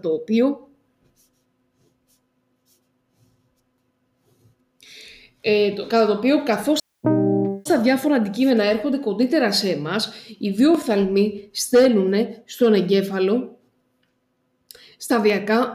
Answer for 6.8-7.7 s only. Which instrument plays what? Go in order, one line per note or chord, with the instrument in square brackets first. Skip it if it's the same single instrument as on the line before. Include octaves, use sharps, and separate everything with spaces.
[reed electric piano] B2 D#4 [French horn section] G3